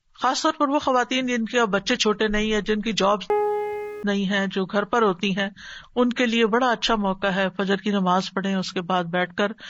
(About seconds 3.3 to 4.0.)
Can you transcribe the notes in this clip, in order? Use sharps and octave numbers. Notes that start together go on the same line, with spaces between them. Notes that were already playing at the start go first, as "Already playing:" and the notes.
Already playing: G#4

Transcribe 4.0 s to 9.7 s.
نہیں ہے جو گھر پر ہوتی ہیں، ان کے لیے بڑا اچھا موقع ہے۔ فجر کی نماز پڑھے اس کے بعد بیٹھ کر